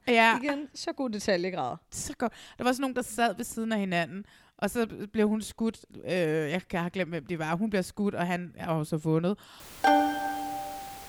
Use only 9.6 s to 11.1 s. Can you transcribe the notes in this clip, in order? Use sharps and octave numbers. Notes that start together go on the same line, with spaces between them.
D4 G5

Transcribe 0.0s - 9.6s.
Ja. Igen, så god detaljegrad. så godt. Der var sådan nogen, der sad ved siden af hinanden, og så blev hun skudt. Øh, jeg kan have glemt, hvem det var. Hun bliver skudt, og han er jo så vundet.